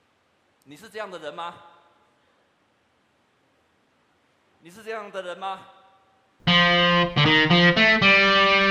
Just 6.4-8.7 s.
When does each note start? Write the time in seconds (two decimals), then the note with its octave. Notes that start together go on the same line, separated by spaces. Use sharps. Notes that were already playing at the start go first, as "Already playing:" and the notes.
6.47 F3
7.17 D3
7.25 D#3
7.50 F3
7.77 A3
8.02 G3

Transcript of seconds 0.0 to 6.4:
你是这样的人吗？你是这样的人吗？